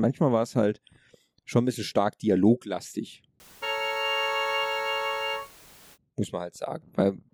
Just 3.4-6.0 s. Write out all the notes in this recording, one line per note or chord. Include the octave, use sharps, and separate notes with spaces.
A4 C#5 A#5 C#6 F6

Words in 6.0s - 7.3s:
muss man halt sagen. Weil